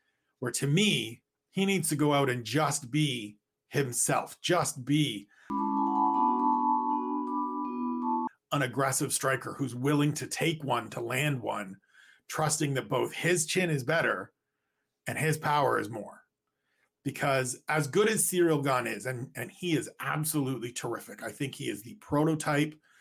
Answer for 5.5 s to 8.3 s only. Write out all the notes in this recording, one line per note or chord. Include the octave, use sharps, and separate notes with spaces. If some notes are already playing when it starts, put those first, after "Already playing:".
Already playing: G#3 C#4 E4 B5 D6
A5 C#6
G#5 B5
F#5 A5
G#5 B5
A5 C#6
B3 D4 F#4 B5 D6
A5 C#6
G#5 B5
B3 D4 F#4
B5 D6
B3 E4
A5 C#6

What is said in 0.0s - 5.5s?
where to me, he needs to go out and just be himself, just be